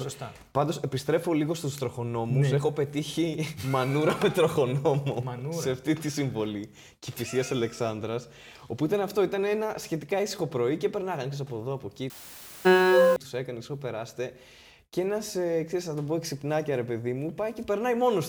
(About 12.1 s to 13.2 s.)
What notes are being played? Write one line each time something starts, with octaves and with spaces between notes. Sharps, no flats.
F#3
C5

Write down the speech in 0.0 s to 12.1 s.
μπροστά. Πάντως επιστρέφω λίγο στους τροχονόμους. Ναι. Έχω πετύχει μανούρα με τροχονόμο Μανούρα. σε αυτή τη συμβολή Κηφισίας Αλεξάνδρας. Όπου ήταν αυτό, ήταν ένα σχετικά ήσυχο πρωί και περνάγανε ξέρεις, από εδώ, από εκεί,